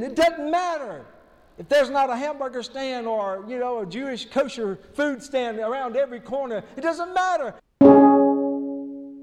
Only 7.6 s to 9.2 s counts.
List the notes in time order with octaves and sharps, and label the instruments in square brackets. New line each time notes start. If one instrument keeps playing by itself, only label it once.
[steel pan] C#4 G#4